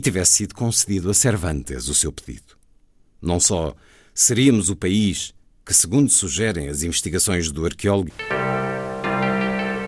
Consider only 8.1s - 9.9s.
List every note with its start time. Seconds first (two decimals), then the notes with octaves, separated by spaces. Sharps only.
8.19 A4
8.30 C2 C3 G3 G4
9.04 C2 C3 G3 F4
9.22 G4
9.41 G4
9.59 A4